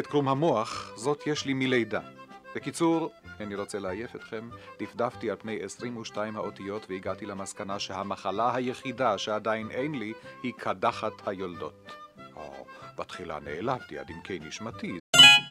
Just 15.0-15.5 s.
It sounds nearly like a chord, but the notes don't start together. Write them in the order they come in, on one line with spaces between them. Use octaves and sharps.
F5 B5 G#5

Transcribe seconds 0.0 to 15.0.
את קרום המוח, זאת יש לי מלידה. בקיצור, איני רוצה לעייף אתכם, דפדפתי על פני 22 האותיות והגעתי למסקנה שהמחלה היחידה שעדיין אין לי היא קדחת היולדות. או, בתחילה נעלבתי עד עמקי נשמתי,